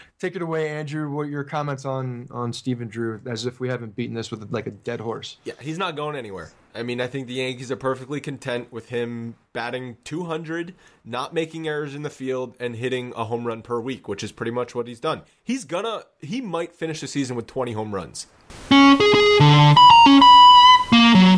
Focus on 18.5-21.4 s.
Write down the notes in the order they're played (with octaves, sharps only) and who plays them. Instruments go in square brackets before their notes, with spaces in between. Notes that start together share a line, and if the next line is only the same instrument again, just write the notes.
[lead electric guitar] C#4
G#4
G#4
D3
B5
A#5
C#4
B5
A#3
F#3